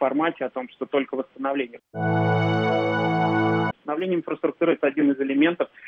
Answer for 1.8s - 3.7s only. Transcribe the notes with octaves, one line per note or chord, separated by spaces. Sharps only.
A2 E3 F#5